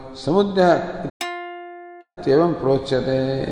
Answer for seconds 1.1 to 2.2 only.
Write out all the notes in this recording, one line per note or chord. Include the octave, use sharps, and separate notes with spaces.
F4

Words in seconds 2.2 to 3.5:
प्रोच्यते।